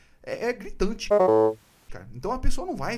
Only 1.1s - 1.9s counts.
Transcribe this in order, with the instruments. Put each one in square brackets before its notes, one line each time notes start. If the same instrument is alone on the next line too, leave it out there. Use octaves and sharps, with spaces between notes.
[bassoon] G#3
F#3
A2